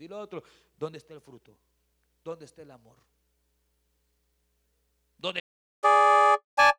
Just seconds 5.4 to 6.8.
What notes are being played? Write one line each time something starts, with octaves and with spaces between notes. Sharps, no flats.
G#4 D5
D5 G#5 A5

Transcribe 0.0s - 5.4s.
di lo otro. ¿Dónde está el fruto? ¿Dónde está el amor? ¿Dónde